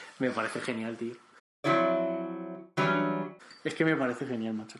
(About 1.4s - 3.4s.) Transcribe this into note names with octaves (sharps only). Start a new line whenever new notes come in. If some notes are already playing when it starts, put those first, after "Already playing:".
F3 F#3 C4 E4 C#5 D5
E3 F#3 G3 C#4 D4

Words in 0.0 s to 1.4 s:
me parece genial, tío.